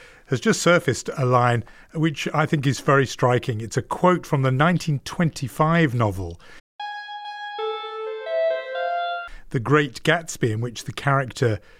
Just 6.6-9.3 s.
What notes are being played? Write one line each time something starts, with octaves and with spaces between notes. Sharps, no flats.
G#5
G#5
A4
C5
E5
C5
F5